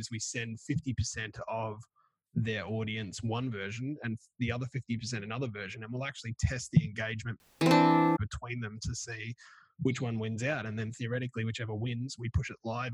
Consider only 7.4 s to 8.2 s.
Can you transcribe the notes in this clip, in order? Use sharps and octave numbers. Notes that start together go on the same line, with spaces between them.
E3 C4 D4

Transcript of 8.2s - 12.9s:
between them to see which one wins out. And then theoretically, whichever wins, we push it live